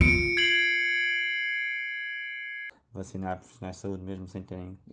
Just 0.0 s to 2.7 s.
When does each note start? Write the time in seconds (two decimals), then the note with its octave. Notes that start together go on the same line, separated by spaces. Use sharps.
0.01 F4 C#7 D7
0.37 G#6 C7 F#7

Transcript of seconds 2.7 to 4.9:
vacinar profissionais de saúde mesmo sem terem